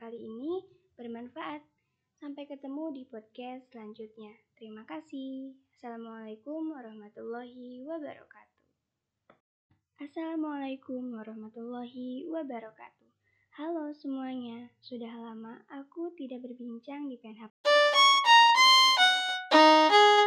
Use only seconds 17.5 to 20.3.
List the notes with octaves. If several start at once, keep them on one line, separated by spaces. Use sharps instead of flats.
D5
C#6
A#5
C6
F#5
D#4
G#4